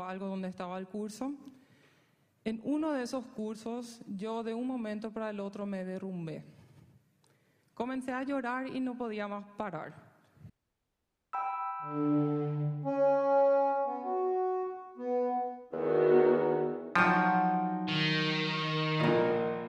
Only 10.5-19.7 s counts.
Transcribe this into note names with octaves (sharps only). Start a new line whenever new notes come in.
G5 B5 E6
D3
C#4
B3
F#4
B3
E2 D#3 B3 F#4
F3 F#3 D#4 F#5 G5 C#6
D#3
A#1 A#2 A#4 D#5